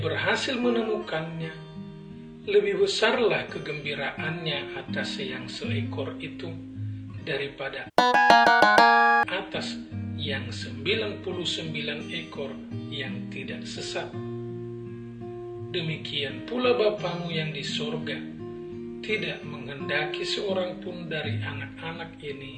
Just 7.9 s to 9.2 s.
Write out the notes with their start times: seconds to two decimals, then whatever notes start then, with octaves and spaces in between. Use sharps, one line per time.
7.98 B3
8.14 B3 G#5
8.30 A#3
8.46 A#3 F#5
8.62 G#3
8.78 A#3 G#5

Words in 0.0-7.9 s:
berhasil menemukannya, lebih besarlah kegembiraannya atas yang seekor itu daripada